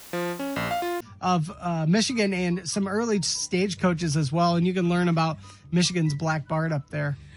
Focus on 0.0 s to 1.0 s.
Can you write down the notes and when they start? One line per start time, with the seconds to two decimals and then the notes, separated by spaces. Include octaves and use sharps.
0.13 F3
0.39 C#4
0.56 A#1
0.71 F5
0.82 F4